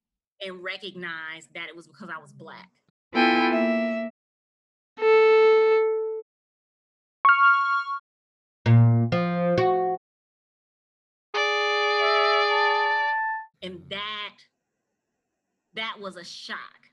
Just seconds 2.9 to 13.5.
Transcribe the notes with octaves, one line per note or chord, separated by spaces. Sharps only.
B3 E4 F4 A4 G5 G#5
A#3 E5
A4
C#6 F6
A#2
F3
F#4
G#4 D5
E5
A5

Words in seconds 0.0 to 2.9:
and recognized that it was because I was black.